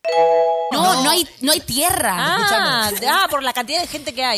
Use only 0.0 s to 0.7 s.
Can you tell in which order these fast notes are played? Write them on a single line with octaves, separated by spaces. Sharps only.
E5 B4 G#5